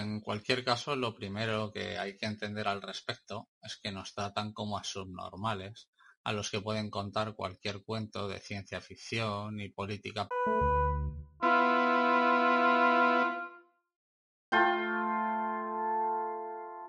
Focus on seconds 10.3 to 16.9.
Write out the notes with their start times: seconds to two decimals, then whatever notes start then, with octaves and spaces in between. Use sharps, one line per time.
10.31 B4
10.47 A3
10.61 D2
11.43 B3 E4 F4
14.52 A3 F4 G5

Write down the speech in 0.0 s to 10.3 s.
en cualquier caso, lo primero que hay que entender al respecto es que nos tratan como a subnormales, a los que pueden contar cualquier cuento de ciencia ficción y política